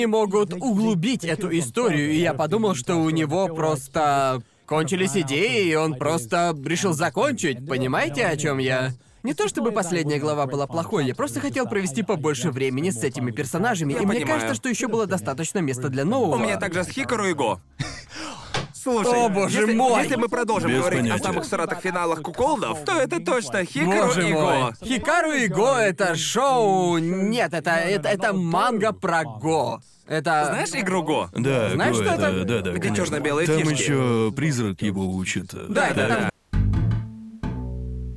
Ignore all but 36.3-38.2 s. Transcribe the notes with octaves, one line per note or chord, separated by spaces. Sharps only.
G1 D2
A1 F3
A3
B1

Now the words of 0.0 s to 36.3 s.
могут углубить эту историю, и я подумал, что у него просто кончились идеи, и он просто решил закончить. Понимаете, о чем я? Не то чтобы последняя глава была плохой, я просто хотел провести побольше времени с этими персонажами, Я и мне понимаю. кажется, что еще было достаточно места для нового. У меня также с Хикару и Го. Слушай, О, боже если, мой! если мы продолжим Без говорить понятия. о самых сратых финалах куколдов, то это точно Хикару Боже и мой. Го. Хикару и Го это шоу... Нет, это, это, это манга про Го. Это... Знаешь игру Го? Да, Знаешь, Го, что это? Да, да, Где конечно. чёрно-белые Там фишки. еще призрак его учит. Да, это там,